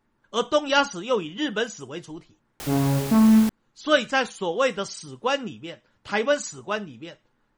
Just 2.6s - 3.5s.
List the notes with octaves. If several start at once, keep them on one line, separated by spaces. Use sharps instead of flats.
C#3
A3